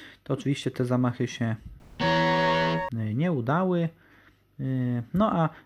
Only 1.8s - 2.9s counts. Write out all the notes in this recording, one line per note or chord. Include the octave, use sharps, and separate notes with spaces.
E3 B3 C#5 A#5